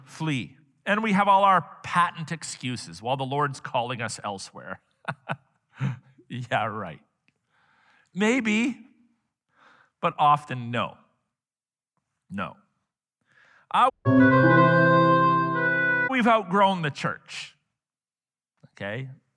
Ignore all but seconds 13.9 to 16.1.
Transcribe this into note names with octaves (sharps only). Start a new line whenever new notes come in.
C3 C#5
B4
C5
E3
B4
C5
B4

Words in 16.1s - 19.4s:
we've outgrown the church. Okay?